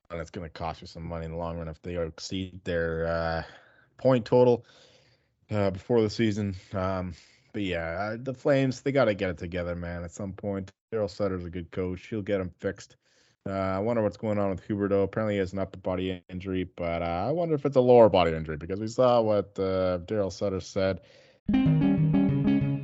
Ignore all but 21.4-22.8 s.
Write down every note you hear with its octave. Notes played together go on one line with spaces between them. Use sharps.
G#3
C4
D#3
G3 C#4
D#3
G3 C#4
C#3
G#3 C#4
C#3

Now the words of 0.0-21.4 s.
It's going to cost you some money in the long run if they exceed their uh, point total uh, before the season. Um, but yeah, the Flames they got to get it together, man. At some point, Daryl Sutter's a good coach. He'll get them fixed. Uh, I wonder what's going on with Huberdeau. Apparently, he has an upper body injury, but uh, I wonder if it's a lower body injury because we saw what uh, Daryl Sutter said